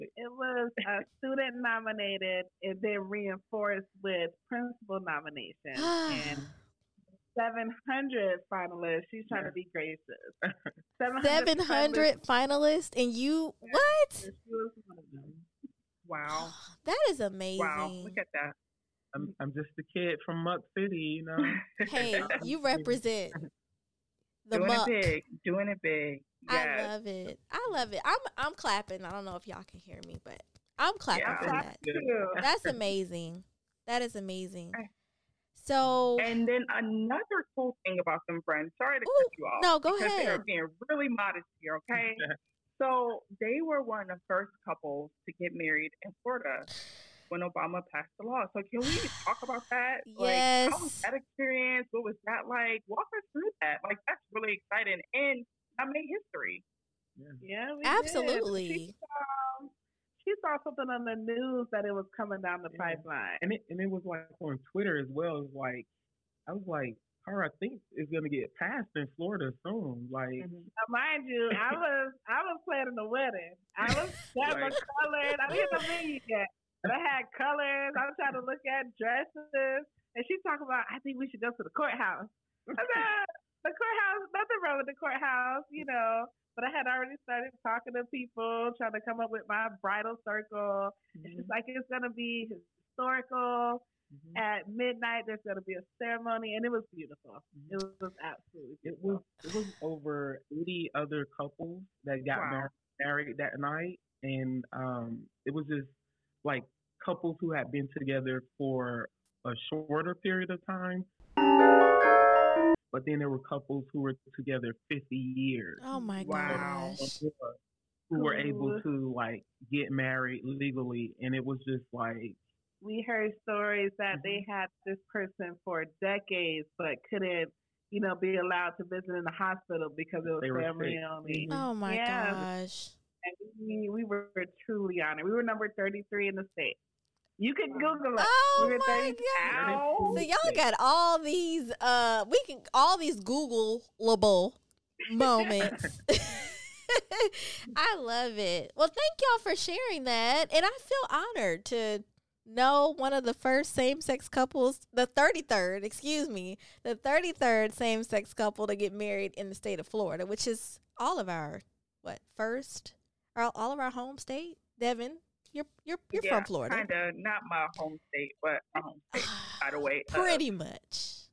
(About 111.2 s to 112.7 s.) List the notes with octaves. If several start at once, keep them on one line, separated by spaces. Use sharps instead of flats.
C#4 D4 G4 A5 A#5
G#4 B4 D5 F5
F#5 C#6
D#4 A4 C#5 F5 G6 G#6
D#5 A#5
E4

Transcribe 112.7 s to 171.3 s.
but then there were couples who were together fifty years. Oh my Wow. gosh. who were Cool. able to like get married legally and it was just like we heard stories that they Mm-hmm. had this person for decades but couldn't, you know, be allowed to visit in the hospital because it was They were family sick. only. Mhm. Oh my Yeah. gosh. And we, we were truly honored. We were number 33 in the state. You can Google it. Oh were my 30 god. So y'all got all these uh we can all these Googleable moments. I love it. Well, thank y'all for sharing that. And I feel honored to know one of the first same sex couples, the 33rd, excuse me, the 33rd same sex couple to get married in the state of Florida, which is all of our, what, first, all, all of our home state? Devin, you're you're you're yeah, from Florida. Kind of not my home state, but my home state. by the way, uh, pretty much.